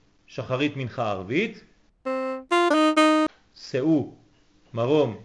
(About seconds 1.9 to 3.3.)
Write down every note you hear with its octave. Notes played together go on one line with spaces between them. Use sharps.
C4
F4
D4
D#4
D#4